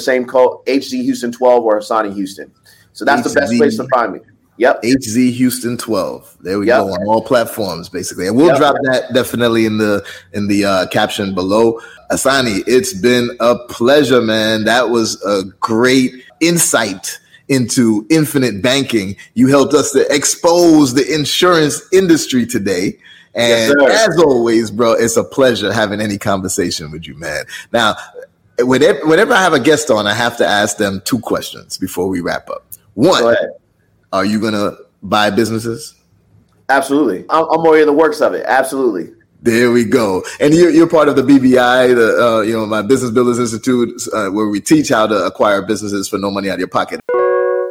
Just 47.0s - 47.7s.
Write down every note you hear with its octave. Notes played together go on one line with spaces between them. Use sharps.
F#4 B4 C#5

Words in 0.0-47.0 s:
same code HZ Houston 12 or Hassani Houston. So that's HZ. the best place to find me. Yep. HZ Houston 12. There we yep. go on all platforms basically. And we'll yep. drop that definitely in the in the uh, caption below. Hassani, it's been a pleasure, man. That was a great insight into infinite banking. You helped us to expose the insurance industry today. And yes, as always, bro, it's a pleasure having any conversation with you, man. Now, whenever, whenever I have a guest on, I have to ask them two questions before we wrap up. One, are you going to buy businesses? Absolutely. I'm, I'm more in the works of it. Absolutely. There we go. And you're, you're part of the BBI, the uh, you know my Business Builders Institute, uh, where we teach how to acquire businesses for no money out of your pocket